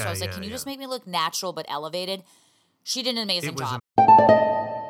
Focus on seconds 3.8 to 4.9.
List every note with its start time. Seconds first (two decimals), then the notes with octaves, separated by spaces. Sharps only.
3.98 G5
4.08 A5
4.18 D5
4.29 D#5